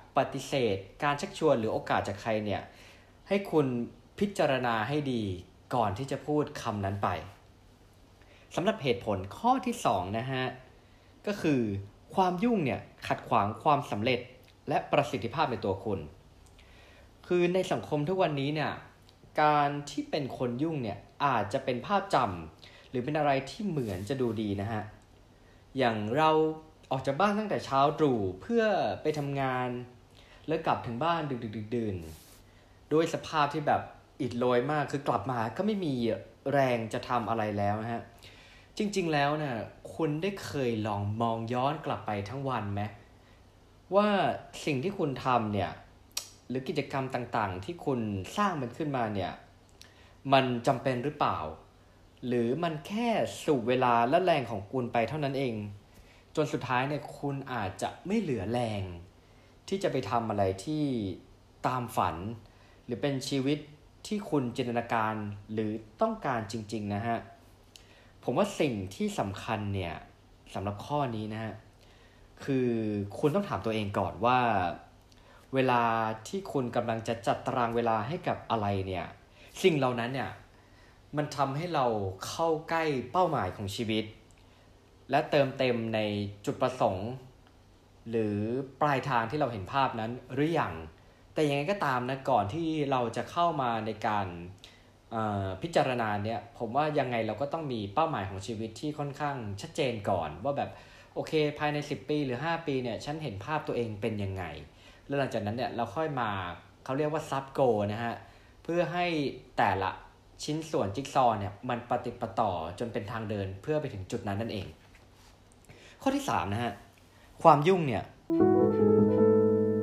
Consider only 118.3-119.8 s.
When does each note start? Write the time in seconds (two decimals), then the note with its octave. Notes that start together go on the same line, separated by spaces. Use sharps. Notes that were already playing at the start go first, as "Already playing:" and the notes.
Already playing: E3 E4
118.40 G#2 F#4
118.54 B4
118.59 G#2 A4
118.70 A4
118.79 G#2 G#4
118.88 A4
118.98 G#2 A4
119.08 B4
119.17 A3 A4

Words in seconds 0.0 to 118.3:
ปฏิเสธ การชักชวนหรือโอกาสจากใครเนี่ยให้คุณพิจารณาให้ดีก่อนที่จะพูดคำนั้นไป สำหรับเหตุผลข้อที่2นะฮะ ก็คือความยุ่งเนี่ยขัดขวางความสำเร็จและประสิทธิภาพในตัวคุณคือในสังคมทุกวันนี้เนี่ยการที่เป็นคนยุ่งเนี่ยอาจจะเป็นภาพจำหรือเป็นอะไรที่เหมือนจะดูดีนะฮะอย่างเราออกจากบ้านตั้งแต่เช้าตรู่เพื่อไปทำงานแล้วกลับถึงบ้านดึกดึกดื่นโดยสภาพที่แบบอิดโรยมากคือกลับมาก็ไม่มีแรงจะทำอะไรแล้วนะฮะจริง ๆ แล้วนะ่ะคุณได้เคยลองมองย้อนกลับไปทั้งวันไหมว่าสิ่งที่คุณทำเนี่ยหรือกิจกรรมต่างๆ ที่คุณสร้างมันขึ้นมาเนี่ยมันจำเป็นหรือเปล่าหรือมันแค่สูบเวลาและแรงของคุณไปเท่านั้นเองจนสุดท้ายเนี่ยคุณอาจจะไม่เหลือแรงที่จะไปทำอะไรที่ตามฝันหรือเป็นชีวิตที่คุณจินตนาการหรือต้องการจริง ๆ นะฮะผมว่าสิ่งที่สำคัญเนี่ยสำหรับข้อนี้นะฮะคือคุณต้องถามตัวเองก่อนว่าเวลาที่คุณกำลังจะจัดตารางเวลาให้กับอะไรเนี่ยสิ่งเหล่านั้นเนี่ยมันทำให้เราเข้าใกล้เป้าหมายของชีวิตและเติมเต็มในจุดประสงค์หรือปลายทางที่เราเห็นภาพนั้นหรืออยังแต่ยังไงก็ตามนะก่อนที่เราจะเข้ามาในการพิจารณาเนี่ยผมว่ายังไงเราก็ต้องมีเป้าหมายของชีวิตที่ค่อนข้างชัดเจนก่อน ว่าแบบ โอเค ภายใน 10 ปีหรือ 5 ปีเนี่ยฉันเห็นภาพตัวเองเป็นยังไง แล้วหลังจากนั้นเนี่ยเราค่อยมาเขาเรียกว่าซับโกนะฮะเพื่อให้แต่ละชิ้นส่วนจิ๊กซอเนี่ยมันปฏิปต่อจนเป็นทางเดินเพื่อไปถึงจุดนั้นนั่นเอง ข้อที่3นะฮะ ความยุ่งเนี่ย